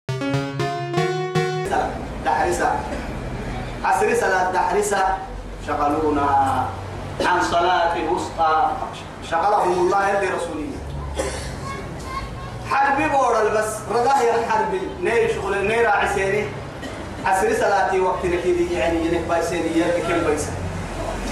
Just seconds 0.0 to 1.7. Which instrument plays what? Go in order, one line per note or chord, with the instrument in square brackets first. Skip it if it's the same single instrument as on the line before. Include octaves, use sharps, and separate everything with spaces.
[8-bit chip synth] C3
[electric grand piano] C#4
[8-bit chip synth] C#3
[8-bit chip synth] C#3 [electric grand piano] F4
[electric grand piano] F4
[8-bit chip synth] D#3 [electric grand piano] F#4
[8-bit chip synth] D#3 [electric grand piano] F#4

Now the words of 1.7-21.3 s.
صلاة. دحرسة. عسر صلاة دحرسة. شغلونا عن صلاة الوسطى. شغلهم الله يلي رسولية. حربي بورا البس. رضاه الحرب. نير شغل نير عسيري. عسر صلاتي وقت نكيدي. يعني ينك بايسيني يلي كم بايسين